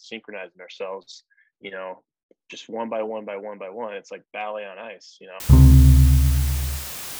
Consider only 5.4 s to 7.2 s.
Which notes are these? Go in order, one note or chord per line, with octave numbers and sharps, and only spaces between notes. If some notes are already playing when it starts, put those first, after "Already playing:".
C#2 C3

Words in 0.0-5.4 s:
synchronizing ourselves you know just one by one by one by one it's like ballet on ice you know